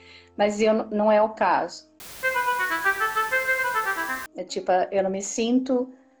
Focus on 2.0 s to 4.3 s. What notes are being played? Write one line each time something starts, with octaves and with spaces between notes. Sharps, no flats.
C5
B4
B4
F#4
E4
G4
A4
A4
C5
C5
C5
B4
A4
G4
E4
C4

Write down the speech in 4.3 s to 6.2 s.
É tipo, eu não me sinto